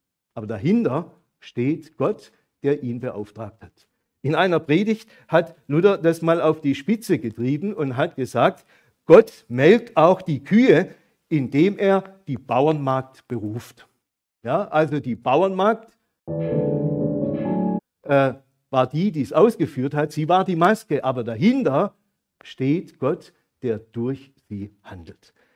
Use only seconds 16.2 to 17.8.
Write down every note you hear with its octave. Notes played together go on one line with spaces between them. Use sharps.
E2 D5
A4
D3 G#3 C#4 B4
E2
D3 G#3 C#4 D5
A2 C#5
F#3 A3 D4 G#5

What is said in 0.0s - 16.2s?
aber dahinter steht Gott, der ihn beauftragt hat. In einer Predigt hat Luther das mal auf die Spitze getrieben und hat gesagt, Gott melkt auch die Kühe, indem er die Bauernmagd beruft. Ja, also die Bauernmagd,